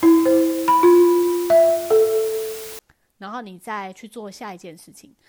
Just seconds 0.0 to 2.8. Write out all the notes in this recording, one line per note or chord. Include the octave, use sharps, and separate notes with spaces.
E4
C5
B5
F4
E5
A4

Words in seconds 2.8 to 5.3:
然后你再去做下一件事情。